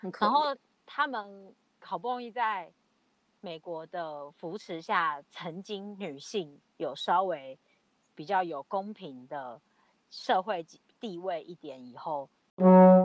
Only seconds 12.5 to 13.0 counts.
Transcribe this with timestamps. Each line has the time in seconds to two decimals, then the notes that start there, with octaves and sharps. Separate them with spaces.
12.61 F#3